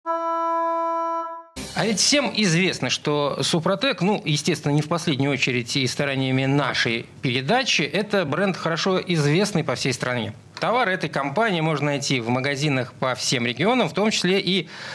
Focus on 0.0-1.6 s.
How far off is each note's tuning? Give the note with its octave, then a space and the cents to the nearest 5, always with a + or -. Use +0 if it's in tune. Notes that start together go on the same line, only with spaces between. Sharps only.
E4 +15